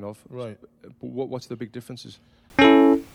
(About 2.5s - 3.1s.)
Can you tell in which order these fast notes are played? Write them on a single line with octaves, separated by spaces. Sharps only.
C#4 A4 E4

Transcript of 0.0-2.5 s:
of, Right. But what, what's the big differences?